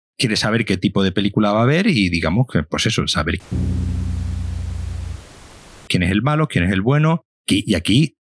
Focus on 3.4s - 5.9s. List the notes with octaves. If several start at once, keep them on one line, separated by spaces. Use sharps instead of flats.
B1 F2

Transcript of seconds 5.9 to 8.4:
quién es el malo, quién es el bueno. Y aquí